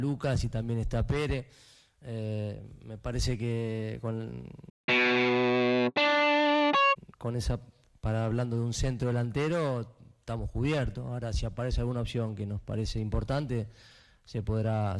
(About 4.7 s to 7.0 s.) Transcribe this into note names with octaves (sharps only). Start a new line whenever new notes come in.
B2
D4
C#5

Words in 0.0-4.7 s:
Lucas y también está Pérez. Eh, me parece que con,